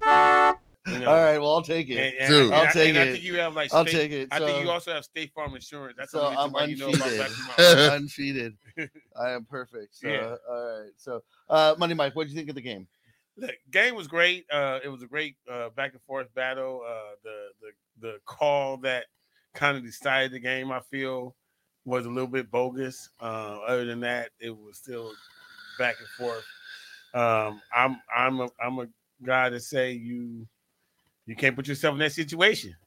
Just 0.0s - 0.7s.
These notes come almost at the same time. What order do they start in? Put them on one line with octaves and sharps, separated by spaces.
A4 D4 F#4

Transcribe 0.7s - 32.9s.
You know. All right, well, I'll take it. And, and, Dude. and I'll I, take and I think you have like. I'll State- take it. I think you also have State Farm Insurance. That's so the I'm why you know about undefeated. I'm undefeated. I am perfect. So, Yeah. all right. So, uh, Money Mike, what do you think of the game? the game was great. Uh, it was a great uh, back and forth battle. Uh, the the the call that kind of decided the game, I feel, was a little bit bogus. Uh, other than that, it was still back and forth. Um, I'm I'm a I'm a guy to say you you can't put yourself in that situation.